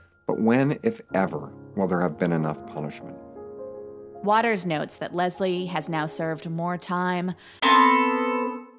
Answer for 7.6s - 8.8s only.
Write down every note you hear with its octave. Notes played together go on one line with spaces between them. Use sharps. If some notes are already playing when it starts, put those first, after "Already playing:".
B3 C4 A4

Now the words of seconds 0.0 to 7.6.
But when, if ever, will there have been enough punishment? Waters notes that Leslie has now served more time